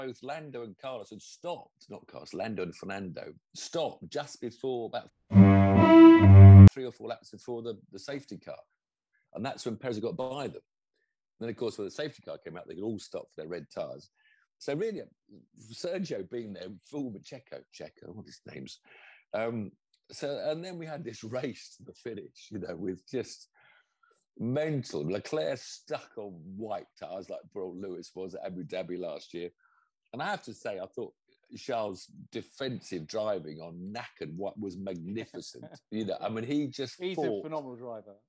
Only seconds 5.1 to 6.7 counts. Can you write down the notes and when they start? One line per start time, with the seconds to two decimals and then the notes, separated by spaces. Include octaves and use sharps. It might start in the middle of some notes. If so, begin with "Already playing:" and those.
5.35 G2
5.82 E4
6.25 G2